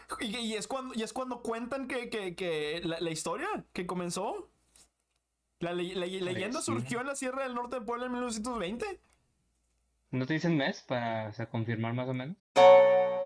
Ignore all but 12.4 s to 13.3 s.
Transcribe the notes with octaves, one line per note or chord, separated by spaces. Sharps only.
B2 F#3 A4 C#5 F#5